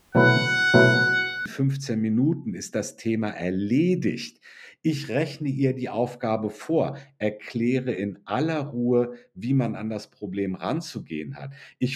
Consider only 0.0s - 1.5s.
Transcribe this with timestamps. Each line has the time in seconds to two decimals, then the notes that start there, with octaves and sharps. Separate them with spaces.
0.15 B2 F#3 A3 E4 B4 F#5
0.74 B2 F#3 A3 E4 B4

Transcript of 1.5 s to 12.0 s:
15 Minuten ist das Thema erledigt. Ich rechne ihr die Aufgabe vor, erkläre in aller Ruhe, wie man an das Problem ranzugehen hat. Ich